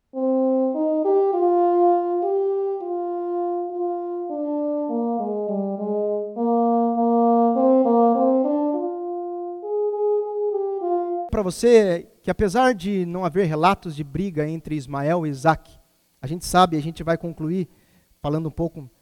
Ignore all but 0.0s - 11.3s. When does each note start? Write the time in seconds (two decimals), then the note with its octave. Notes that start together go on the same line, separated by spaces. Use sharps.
0.15 C4
0.75 D#4
1.05 G4
1.34 F4
2.23 G4
2.82 F4
3.71 F4
4.30 D4
4.89 A#3
5.19 G#3
5.49 G3
5.78 G#3
6.37 A#3
6.97 A#3
7.56 C4
7.85 A#3
8.15 C4
8.44 D4
8.74 F4
9.63 G#4
9.93 G#4
10.23 G#4
10.52 G4
10.81 F4